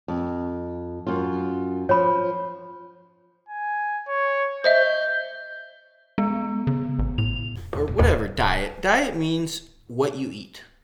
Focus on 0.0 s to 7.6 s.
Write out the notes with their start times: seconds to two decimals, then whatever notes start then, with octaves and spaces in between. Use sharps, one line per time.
0.08 F2
1.07 F#2 F4
1.89 F3 C#5 B5
3.49 G#5
4.08 C#5
4.64 C5 D#5 E5 G6
6.18 G#3 B3
6.67 C#3
6.99 A1
7.18 A2 F7